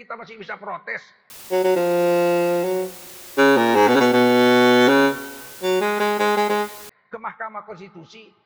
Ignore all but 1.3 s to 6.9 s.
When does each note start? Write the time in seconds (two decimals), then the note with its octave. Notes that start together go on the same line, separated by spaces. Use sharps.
1.52 F#3
1.64 F#3
1.76 F3
2.64 F#3
3.38 C#3
3.57 A#2
3.75 G#2
3.88 B2
3.95 C#3
4.00 B2
4.13 B2
4.88 C#3
5.63 F#3
5.81 G#3
6.00 G#3
6.19 G#3
6.37 G#3
6.49 G#3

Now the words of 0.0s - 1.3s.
kita masih bisa protes